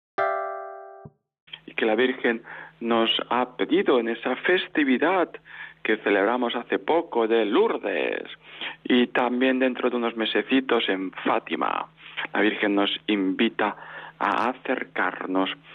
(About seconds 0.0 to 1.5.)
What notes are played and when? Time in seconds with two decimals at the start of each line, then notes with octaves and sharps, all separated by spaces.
0.18 G4 D5 E5 F5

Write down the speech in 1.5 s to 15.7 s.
que la Virgen nos ha pedido en esa festividad que celebramos hace poco de Lourdes y también dentro de unos mesecitos en Fátima. La Virgen nos invita a acercarnos